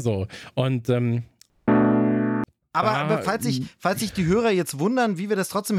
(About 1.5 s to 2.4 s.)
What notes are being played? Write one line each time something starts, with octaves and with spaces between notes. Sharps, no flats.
B2 A3 D4